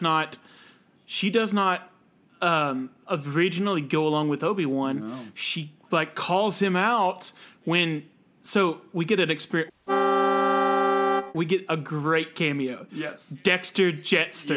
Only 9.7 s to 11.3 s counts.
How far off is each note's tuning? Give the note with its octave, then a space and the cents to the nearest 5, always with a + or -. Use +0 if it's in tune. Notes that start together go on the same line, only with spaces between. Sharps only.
G3 +5 C#4 -45 G4 +0